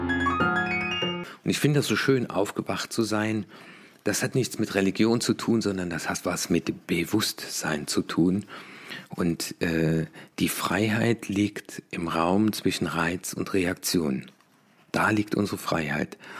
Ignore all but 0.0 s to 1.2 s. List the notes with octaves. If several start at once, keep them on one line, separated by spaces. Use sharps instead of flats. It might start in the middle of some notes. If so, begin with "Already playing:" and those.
Already playing: F2 C#3 F3
G#6
G#6
C#6
D#6
G#2 F3 F6
G#6
D#7
C#7
D#7
F7
F3 F7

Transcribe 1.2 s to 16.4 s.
Und ich finde das so schön, aufgewacht zu sein. Das hat nichts mit Religion zu tun, sondern das hat was mit Bewusstsein zu tun. Und äh, die Freiheit liegt im Raum zwischen Reiz und Reaktion. Da liegt unsere Freiheit,